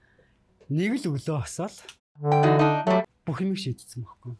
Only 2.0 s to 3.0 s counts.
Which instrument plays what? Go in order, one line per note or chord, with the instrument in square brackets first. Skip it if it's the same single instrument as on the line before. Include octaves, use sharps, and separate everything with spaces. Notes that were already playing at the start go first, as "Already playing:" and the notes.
[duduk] D3
[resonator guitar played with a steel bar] G5
E3 D#4 F#4
D4 D#4
[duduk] F#3 [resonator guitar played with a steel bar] G3 A3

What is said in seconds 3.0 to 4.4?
бүх юм шийдсэн байхгүй.